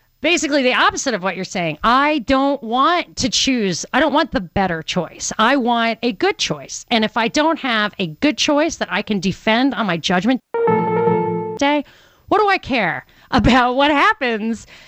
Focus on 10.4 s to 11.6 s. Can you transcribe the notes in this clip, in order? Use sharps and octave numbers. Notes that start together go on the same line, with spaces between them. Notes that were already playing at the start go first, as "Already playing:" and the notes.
A#4
A2 F3 A4
A4
A#4
A2 F3 A4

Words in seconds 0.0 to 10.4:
basically the opposite of what you're saying. I don't want to choose, I don't want the better choice. I want a good choice. And if I don't have a good choice that I can defend on my judgment